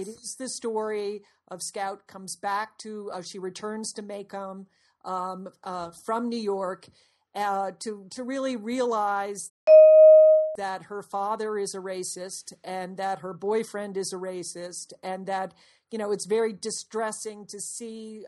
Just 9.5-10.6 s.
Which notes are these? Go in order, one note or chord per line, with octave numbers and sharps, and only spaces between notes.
D#5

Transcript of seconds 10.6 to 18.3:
that her father is a racist and that her boyfriend is a racist and that you know it's very distressing to see